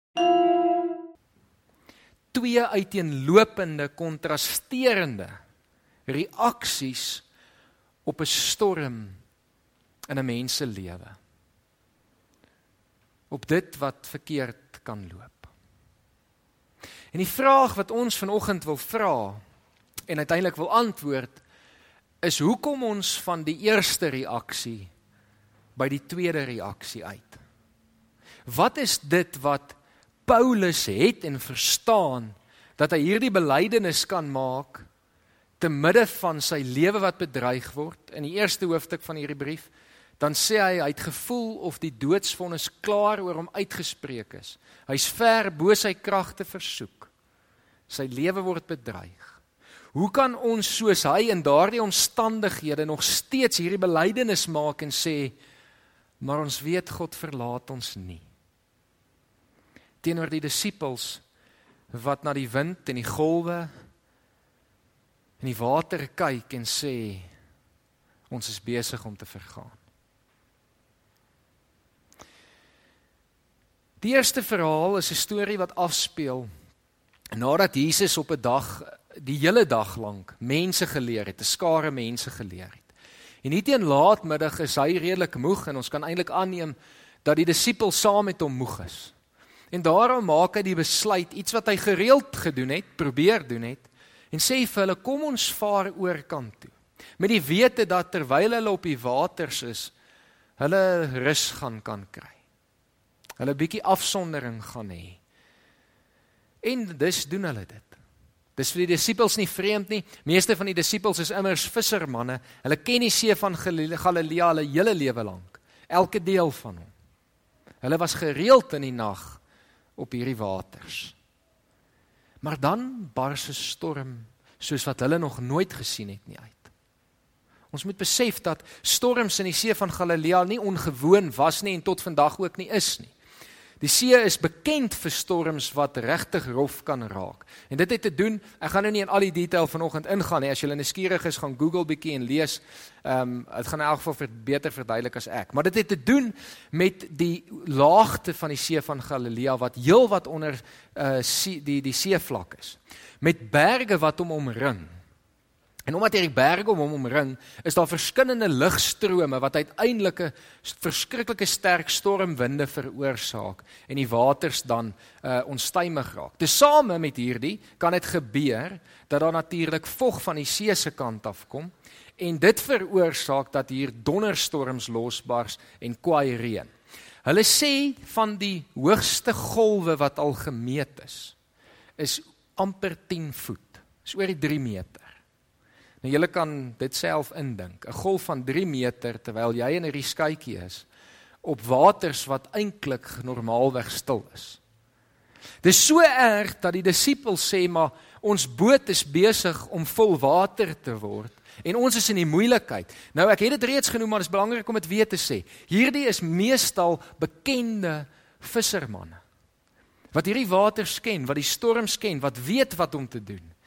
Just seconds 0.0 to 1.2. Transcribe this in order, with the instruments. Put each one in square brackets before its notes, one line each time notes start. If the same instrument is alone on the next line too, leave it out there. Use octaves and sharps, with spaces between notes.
[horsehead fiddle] E4 F4 [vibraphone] F5